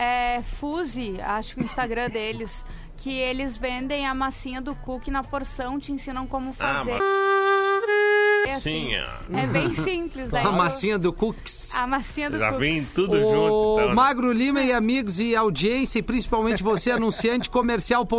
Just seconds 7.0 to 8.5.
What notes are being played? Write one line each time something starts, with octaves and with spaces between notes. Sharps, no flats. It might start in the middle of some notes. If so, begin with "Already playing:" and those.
Already playing: G4
A#4
G#4